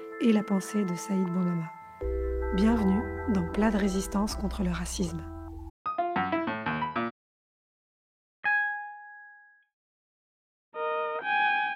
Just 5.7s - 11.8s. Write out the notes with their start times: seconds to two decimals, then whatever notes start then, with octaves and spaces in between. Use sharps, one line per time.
5.86 D#6
5.98 F4
6.16 F#2
6.32 E4
6.47 A2
6.66 D#2
6.82 B5
6.96 A#2
8.45 G#5
10.75 A#4 D#5
11.22 G5 G#5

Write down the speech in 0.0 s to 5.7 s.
et la pensée de Saïd Bouamama. Bienvenue dans Plat de résistance contre le racisme.